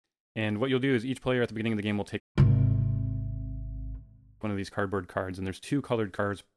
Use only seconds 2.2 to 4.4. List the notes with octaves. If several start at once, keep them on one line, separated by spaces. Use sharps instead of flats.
G#1 C3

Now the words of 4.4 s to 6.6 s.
one of these cardboard cards, and there's two colored cards